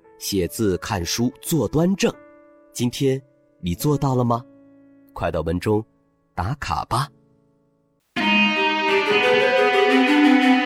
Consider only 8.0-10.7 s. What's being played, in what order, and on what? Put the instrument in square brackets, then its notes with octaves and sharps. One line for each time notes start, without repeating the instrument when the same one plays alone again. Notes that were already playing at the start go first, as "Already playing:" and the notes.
[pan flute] B3 [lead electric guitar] F4
[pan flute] G#3 [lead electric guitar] D#4
[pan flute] G4
[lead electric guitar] D4 [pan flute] G4
[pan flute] G#4
[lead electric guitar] B3
[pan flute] B4
[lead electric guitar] B3
[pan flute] C5
G#4
G4
C4
D4
C4
C4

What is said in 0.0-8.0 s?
写字、看书、坐端正。今天你做到了吗？快到文中打卡吧。